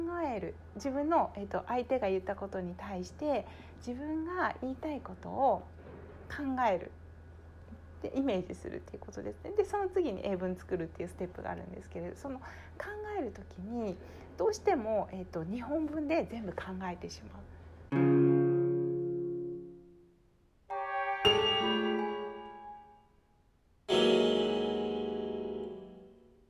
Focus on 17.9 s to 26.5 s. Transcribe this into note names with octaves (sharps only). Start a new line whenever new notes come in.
C#3 F3
G4 C#5 G5 A#5
G#3 G#4 A4 F7
A3 F4 B5
G#5
D#2 E3 F#3 G#3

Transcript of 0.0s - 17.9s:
える自分の、えーと、相手が言ったことに対して自分が言いたいことを考えるでイメージするっていうことですねでその次に英文作るっていうステップがあるんですけれどその考える時にどうしても、えー、と日本文で全部考えてしまう。